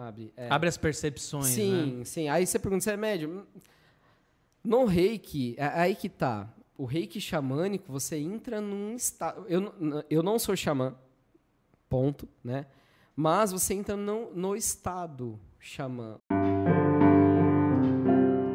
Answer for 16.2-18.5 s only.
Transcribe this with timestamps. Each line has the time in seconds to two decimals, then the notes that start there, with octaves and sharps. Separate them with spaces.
16.30 G2
16.66 D3 F3
17.01 G2
17.36 D3 F3
17.71 C3
18.05 G3 C4 F4